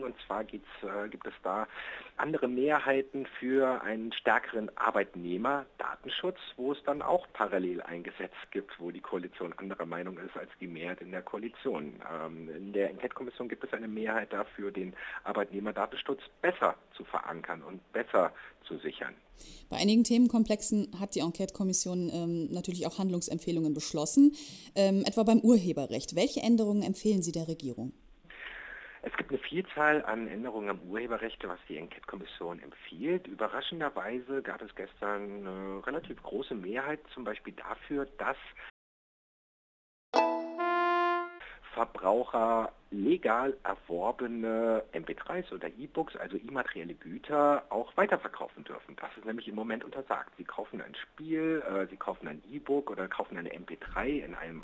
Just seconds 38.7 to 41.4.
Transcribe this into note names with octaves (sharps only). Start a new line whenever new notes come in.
B3 E4 A5
F4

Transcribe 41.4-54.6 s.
Verbraucher legal erworbene MP3s oder E-Books, also immaterielle Güter, auch weiterverkaufen dürfen. Das ist nämlich im Moment untersagt. Sie kaufen ein Spiel, äh, Sie kaufen ein E-Book oder kaufen eine MP3 in einem